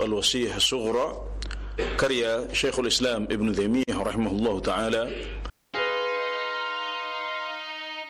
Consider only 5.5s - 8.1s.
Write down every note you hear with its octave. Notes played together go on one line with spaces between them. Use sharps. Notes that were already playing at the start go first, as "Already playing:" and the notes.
D#4 G#4 B4 F5 C6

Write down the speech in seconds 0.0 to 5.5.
Al-Wasiyah Sughra karya Syekhul Islam Ibn Taimiyah rahimahullahu taala